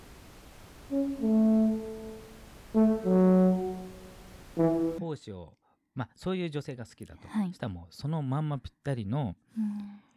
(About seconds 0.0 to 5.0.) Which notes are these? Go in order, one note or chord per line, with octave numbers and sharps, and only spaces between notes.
C#4
A3
A3
F#3
E3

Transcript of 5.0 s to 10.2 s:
奉仕を、まあ、そういう女性が好きだと、はい。そしたらもうそのまんまぴったりのうん。